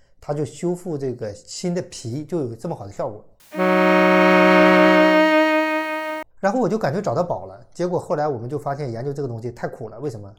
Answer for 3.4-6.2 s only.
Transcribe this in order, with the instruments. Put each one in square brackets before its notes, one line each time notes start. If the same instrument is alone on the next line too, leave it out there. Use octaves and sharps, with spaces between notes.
[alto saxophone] F#3 [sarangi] D#4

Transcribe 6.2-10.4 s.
然后我就感觉找到宝了。结果后来我们就发现研究这个东西太苦了，为什么？